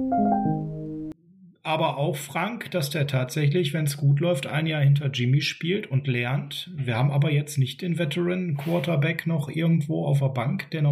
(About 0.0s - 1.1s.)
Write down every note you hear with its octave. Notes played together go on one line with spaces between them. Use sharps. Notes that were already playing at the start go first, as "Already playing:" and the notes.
Already playing: C4
F5
G#3
F5
G5
D#3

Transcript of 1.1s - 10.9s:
aber auch Frank, dass der tatsächlich, wenn es gut läuft, ein Jahr hinter Jimmy spielt und lernt. Wir haben aber jetzt nicht den Veteran Quarterback noch irgendwo auf der Bank, der noch